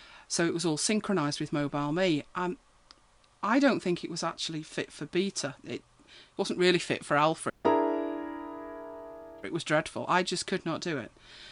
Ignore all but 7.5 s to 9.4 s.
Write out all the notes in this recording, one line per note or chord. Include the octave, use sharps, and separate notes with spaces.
D4 E4 G#4 A#4 A#5